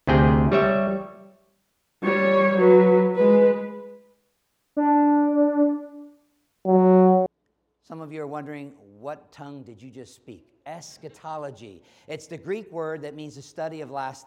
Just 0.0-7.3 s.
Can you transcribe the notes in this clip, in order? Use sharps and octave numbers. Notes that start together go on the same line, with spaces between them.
D2 C3 G#4 G5
G3 C#5 E5
G3 C#5
F#3 B4
G#3 B4
D4
F#3